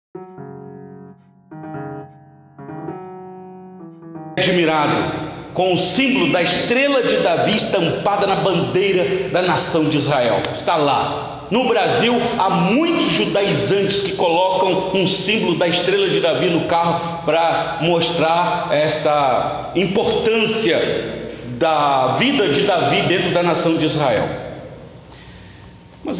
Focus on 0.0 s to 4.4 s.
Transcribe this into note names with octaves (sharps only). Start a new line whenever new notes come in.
F#3
C#3
D#3
D#3
C#3
C#3
D#3
E3
F#3
E3
E3
D#3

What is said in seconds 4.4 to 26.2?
admirado com o símbolo da estrela de Davi estampada na bandeira da nação de Israel. Está lá. No Brasil, há muitos judaizantes que colocam um símbolo da estrela de Davi no carro para mostrar essa importância da vida de Davi dentro da nação de Israel. Mas,